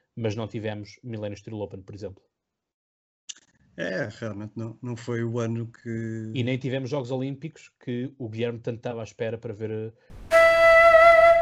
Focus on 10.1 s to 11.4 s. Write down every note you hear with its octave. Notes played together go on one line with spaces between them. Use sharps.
E5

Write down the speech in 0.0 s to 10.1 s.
mas não tivemos Millennium Steel Open, por exemplo. É, realmente não, não foi o ano que. E nem tivemos Jogos Olímpicos, que o Guilherme tanto estava à espera para ver eh,